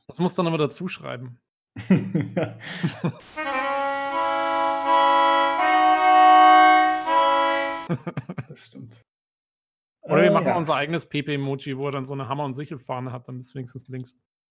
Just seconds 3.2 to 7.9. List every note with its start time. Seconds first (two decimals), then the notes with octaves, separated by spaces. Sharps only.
3.37 D#4
3.45 C#4
3.52 C4
3.61 C#4
4.11 C#4 E4
4.84 C#4 E4
5.58 D#4 F#4
5.96 D#4 F#4
7.06 C#4 E4